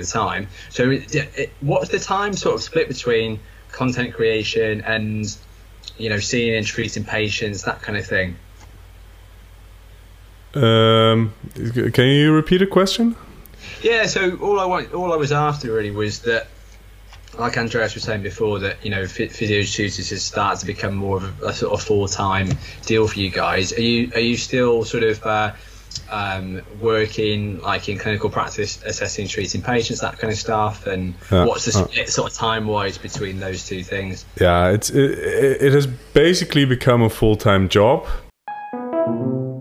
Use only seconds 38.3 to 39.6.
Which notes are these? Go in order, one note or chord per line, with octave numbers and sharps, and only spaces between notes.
G#5
B3
E4
A#2
C3